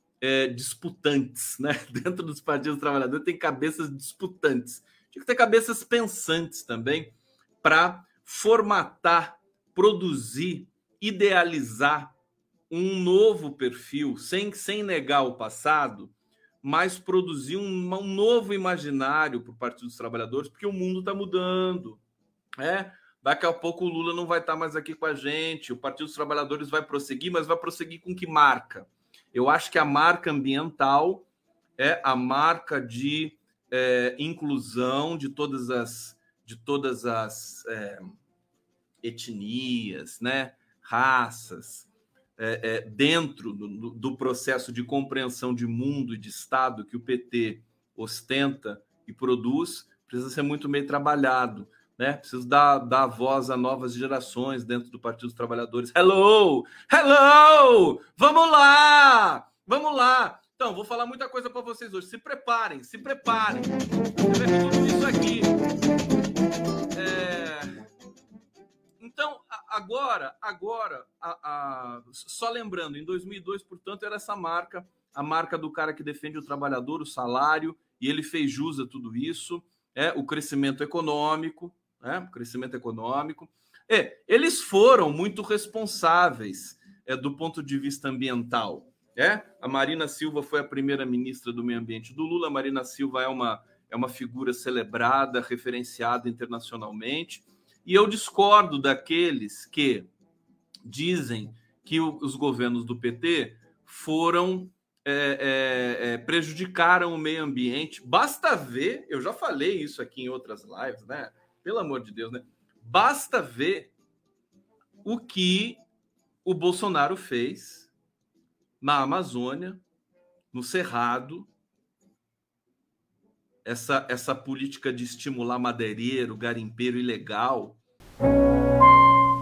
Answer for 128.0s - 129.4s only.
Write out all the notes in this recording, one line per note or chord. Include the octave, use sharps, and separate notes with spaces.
B1 B2 C#4
C6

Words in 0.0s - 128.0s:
é, disputantes, né? Dentro dos partidos trabalhadores tem cabeças disputantes. Tinha que ter cabeças pensantes também para formatar, produzir, idealizar um novo perfil, sem, sem negar o passado, mas produzir um, um novo imaginário para o Partido dos Trabalhadores, porque o mundo está mudando. É, daqui a pouco o Lula não vai estar tá mais aqui com a gente, o Partido dos Trabalhadores vai prosseguir, mas vai prosseguir com que marca? Eu acho que a marca ambiental é a marca de é, inclusão de todas as de todas as é, etnias, né, raças, é, é, dentro do, do, processo de compreensão de mundo e de Estado que o PT ostenta e produz, precisa ser muito bem trabalhado. Né? Precisa dar, dar voz a novas gerações dentro do Partido dos Trabalhadores. Hello! Hello! Vamos lá! Vamos lá! Então, vou falar muita coisa para vocês hoje. Se preparem, se preparem. Tudo isso aqui. Agora, agora, a, a, só lembrando, em 2002, portanto, era essa marca, a marca do cara que defende o trabalhador, o salário, e ele fez jus a tudo isso, é o crescimento econômico, né? O crescimento econômico. É, eles foram muito responsáveis é, do ponto de vista ambiental. É? A Marina Silva foi a primeira ministra do Meio Ambiente do Lula. A Marina Silva é uma, é uma figura celebrada, referenciada internacionalmente. E eu discordo daqueles que dizem que os governos do PT foram é, é, é, prejudicaram o meio ambiente. Basta ver, eu já falei isso aqui em outras lives, né? Pelo amor de Deus, né? Basta ver o que o Bolsonaro fez na Amazônia, no Cerrado, essa, essa política de estimular madeireiro, garimpeiro ilegal,